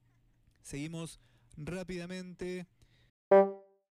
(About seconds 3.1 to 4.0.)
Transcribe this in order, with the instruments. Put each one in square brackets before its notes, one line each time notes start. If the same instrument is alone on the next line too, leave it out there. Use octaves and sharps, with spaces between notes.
[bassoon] G3